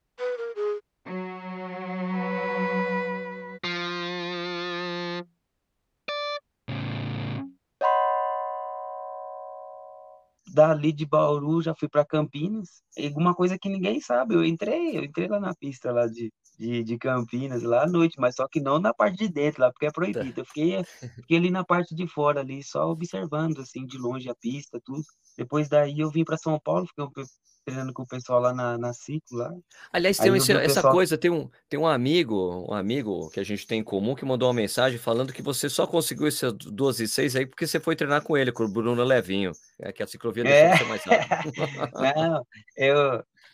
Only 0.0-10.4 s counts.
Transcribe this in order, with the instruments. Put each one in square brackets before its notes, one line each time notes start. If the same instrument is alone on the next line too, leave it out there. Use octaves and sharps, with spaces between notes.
[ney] B4
A#4
G#4
[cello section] F#3
[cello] B4
[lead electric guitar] F3
D5
[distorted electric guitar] A2 C#3
[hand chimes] C#5 D#5 F#5 B5 C6